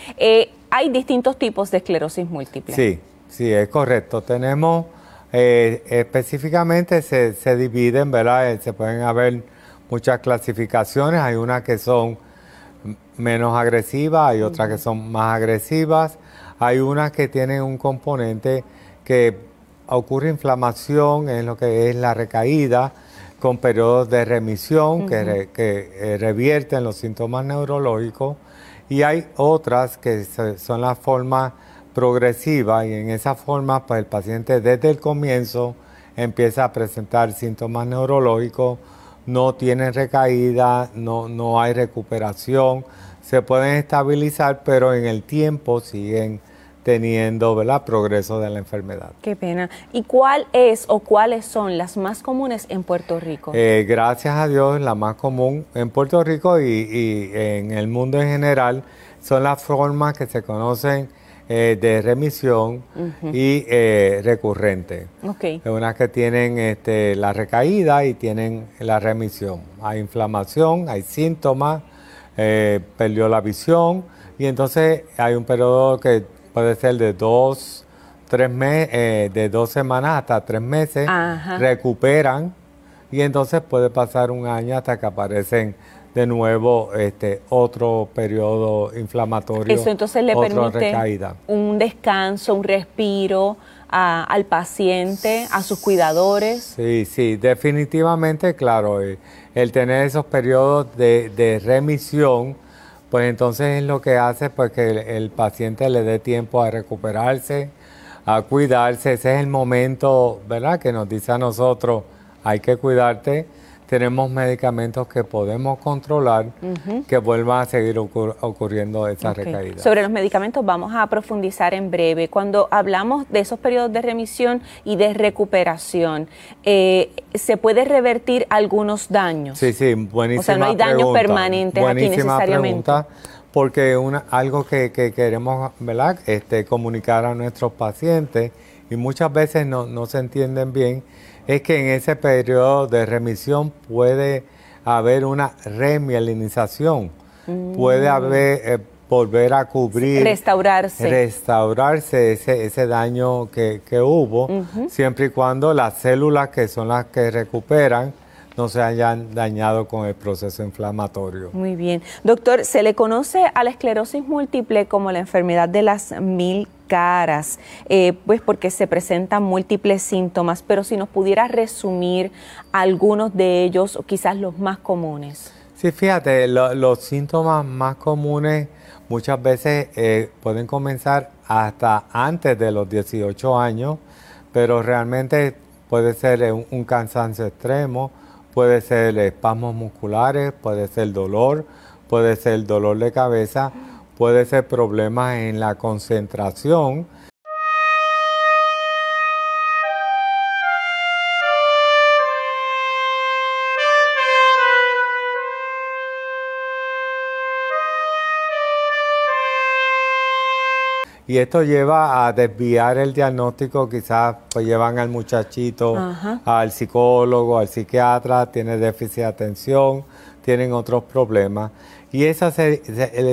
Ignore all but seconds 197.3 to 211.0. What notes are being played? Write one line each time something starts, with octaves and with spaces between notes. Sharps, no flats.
D#5
G5
F5
D5
C5
D5
C5
B4
B4
C5
D#5
D5
D5
C5